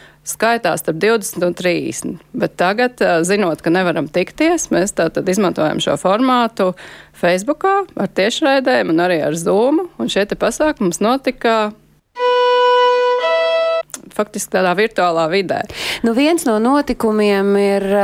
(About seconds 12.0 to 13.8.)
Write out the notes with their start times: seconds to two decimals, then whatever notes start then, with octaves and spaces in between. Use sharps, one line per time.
12.17 B4
13.20 E5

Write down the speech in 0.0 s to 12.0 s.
skaitās starp 20 un 30. Bet tagad, zinot, ka nevaram tikties, mēs tātad izmantojam šo formātu Facebookā ar tiešraidēm un arī ar Zoom, un šie pasākums notika